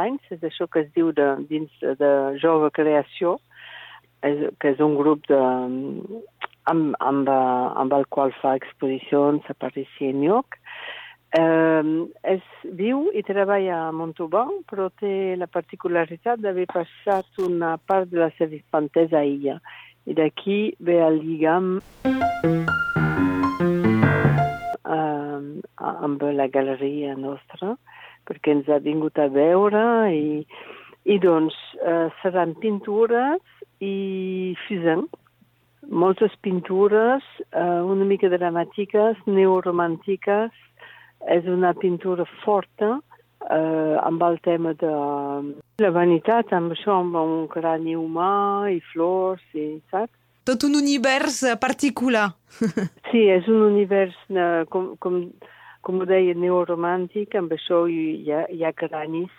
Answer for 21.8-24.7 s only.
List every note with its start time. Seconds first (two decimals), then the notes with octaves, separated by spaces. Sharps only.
22.05 C4
22.21 F5
22.44 E3
22.68 F6
22.96 D#2
23.17 F#2
23.43 C6
23.60 F3
23.84 A2
24.03 G1
24.24 D2
24.38 F5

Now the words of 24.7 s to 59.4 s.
eh, amb la galeria nostra, perquè ens ha vingut a veure i, i doncs eh, seran pintures i fusen, moltes pintures, eh, una mica dramàtiques, neoromàntiques. És una pintura forta eh, amb el tema de la vanitat, amb això, amb un crani humà i flors, i, saps? Tot un univers eh, particular. sí, és un univers, eh, com, com, com ho deia, neoromàntic, amb això hi ha, hi ha cranis,